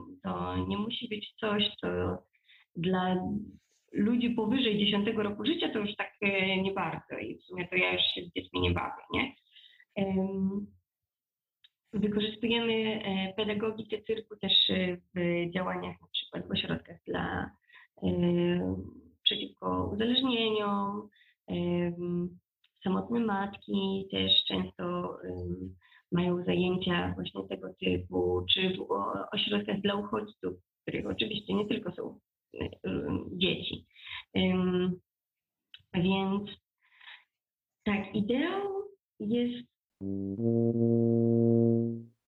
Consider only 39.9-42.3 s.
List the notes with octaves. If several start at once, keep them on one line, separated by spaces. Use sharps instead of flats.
G2
A#2
A#2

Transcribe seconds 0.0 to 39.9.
to nie musi być coś, co dla ludzi powyżej 10 roku życia to już tak e, nie bardzo i w sumie to ja już się z dziećmi nie bawię, nie? Wykorzystujemy e, pedagogikę cyrku też e, w działaniach na przykład w ośrodkach dla przeciwko uzależnieniom, samotne matki też często mają zajęcia właśnie tego typu, czy w ośrodkach dla uchodźców, których oczywiście nie tylko są y, dzieci. Więc tak, ideą jest